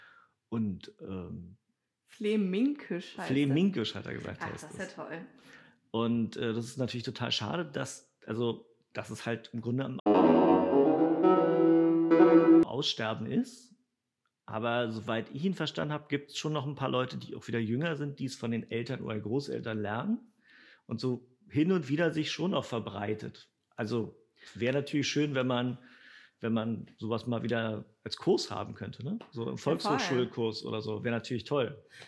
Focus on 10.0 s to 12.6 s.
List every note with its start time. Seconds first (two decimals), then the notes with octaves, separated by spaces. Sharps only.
10.06 G#2
10.14 F#2
10.22 E2
10.34 F#2
10.47 F#2
10.72 C#3
10.85 D#3
10.98 E3
11.23 F#3
11.36 E3
12.11 E3
12.20 F#3
12.24 E3
12.36 E3